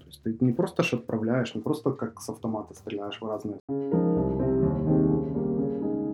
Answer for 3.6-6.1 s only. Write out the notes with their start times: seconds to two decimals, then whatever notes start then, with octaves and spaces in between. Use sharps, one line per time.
3.69 C#3
3.91 F3 G#3 D#4 A#4
4.16 C2
4.39 C3 G3 C4
4.63 D#2
4.87 D#3 G#3 C4 G4
5.10 C#3
5.34 G3 A#3
5.58 C#3
5.81 G#3 D#4 G#4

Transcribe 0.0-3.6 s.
То есть ты не просто же отправляешь, не просто как с автомата стреляешь в разные